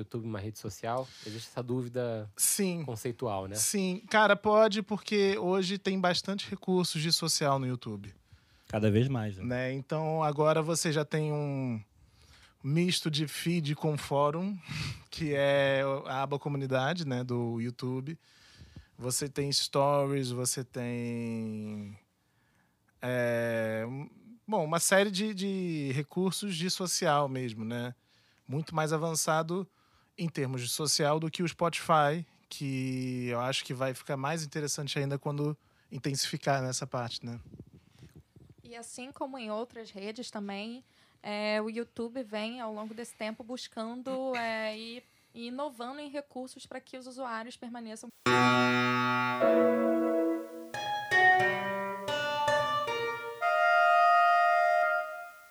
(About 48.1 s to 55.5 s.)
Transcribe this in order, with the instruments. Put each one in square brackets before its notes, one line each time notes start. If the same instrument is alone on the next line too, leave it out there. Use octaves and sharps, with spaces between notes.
[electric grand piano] B2
[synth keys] A#3 E4 B4 C#5 E5
[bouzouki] G#5
F#4
G3
D4
D5
A#4
[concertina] D#5 F5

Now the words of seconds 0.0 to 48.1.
YouTube uma rede social? Existe essa dúvida Sim. conceitual, né? Sim, cara, pode porque hoje tem bastante recursos de social no YouTube. Cada vez mais, né? né? Então agora você já tem um misto de feed com fórum, que é a aba comunidade, né, do YouTube. Você tem stories, você tem é, bom, uma série de, de recursos de social mesmo, né? Muito mais avançado em termos de social do que o Spotify, que eu acho que vai ficar mais interessante ainda quando intensificar nessa parte, né? E assim como em outras redes também, é, o YouTube vem, ao longo desse tempo, buscando é, e, e inovando em recursos para que os usuários permaneçam